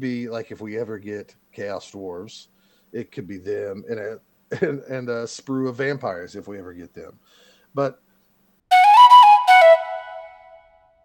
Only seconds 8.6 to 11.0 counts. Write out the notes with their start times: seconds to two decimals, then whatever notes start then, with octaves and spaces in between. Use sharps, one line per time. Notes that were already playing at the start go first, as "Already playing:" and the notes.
8.71 F#5
8.84 G#5
8.94 A5
8.97 B5
9.10 B5
9.23 G#5
9.48 F#5
9.62 E5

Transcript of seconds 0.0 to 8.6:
be like if we ever get Chaos Dwarves, it could be them and a and, and a sprue of vampires if we ever get them. But